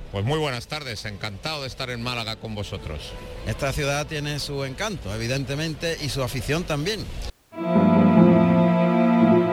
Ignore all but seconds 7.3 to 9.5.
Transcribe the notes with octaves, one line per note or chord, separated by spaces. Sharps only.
F3 A#3 E4
G2
G2
F2 A2
A2
A#2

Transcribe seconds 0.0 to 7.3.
Pues muy buenas tardes, encantado de estar en Málaga con vosotros. Esta ciudad tiene su encanto, evidentemente, y su afición también.